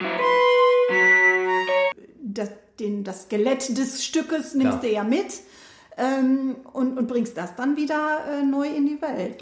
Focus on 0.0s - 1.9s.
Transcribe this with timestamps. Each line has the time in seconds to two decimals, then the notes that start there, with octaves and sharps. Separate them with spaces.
0.01 F#3 E4
0.19 B4 C6
0.90 F#3 B6
1.46 A#5
1.69 C#5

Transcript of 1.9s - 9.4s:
das, den, das Skelett des Stückes nimmst Ja. du ja mit ähm, und, und bringst das dann wieder äh, neu in die Welt.